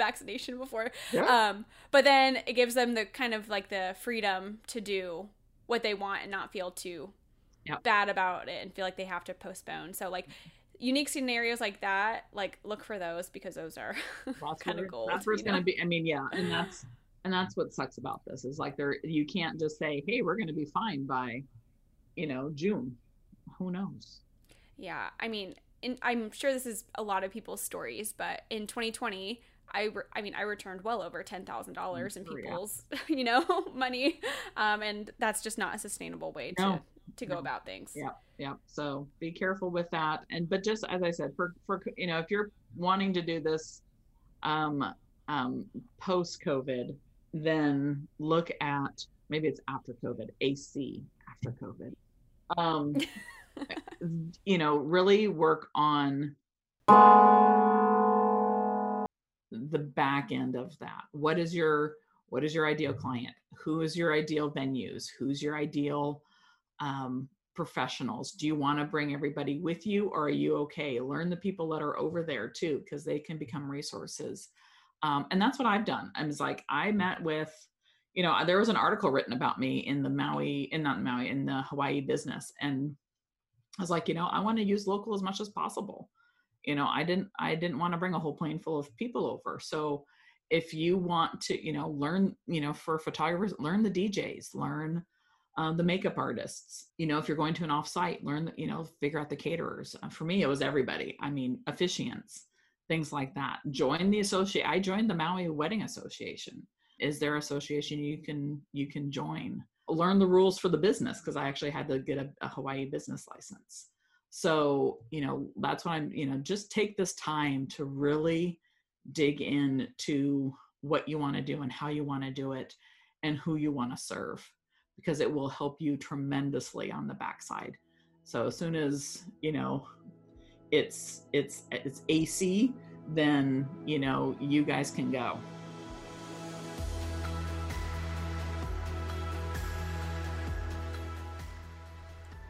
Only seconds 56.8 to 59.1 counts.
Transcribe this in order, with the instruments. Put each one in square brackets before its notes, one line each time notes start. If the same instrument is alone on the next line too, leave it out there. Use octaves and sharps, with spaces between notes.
[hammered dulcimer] G#3 A3 B3 F#5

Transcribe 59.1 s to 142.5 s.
the back end of that. What is your what is your ideal client? Who is your ideal venues? Who's your ideal um, professionals? Do you want to bring everybody with you, or are you okay? Learn the people that are over there too, because they can become resources. Um, and that's what I've done. I was like, I met with, you know, there was an article written about me in the Maui, in not Maui, in the Hawaii business, and I was like, you know, I want to use local as much as possible. You know i didn't i didn't want to bring a whole plane full of people over. So if you want to you know learn you know for photographers learn the djs learn um, the makeup artists. You know if you're going to an offsite learn the, you know figure out the caterers. Uh, for me it was everybody. I mean officiants things like that. Join the associate i joined the maui wedding association. Is there association you can you can join learn the rules for the business because i actually had to get a, a hawaii business license. So you know that's why i'm you know just take this time to really dig in to what you want to do and how you want to do it and who you want to serve because it will help you tremendously on the backside. So as soon as you know it's it's it's ac then you know you guys can go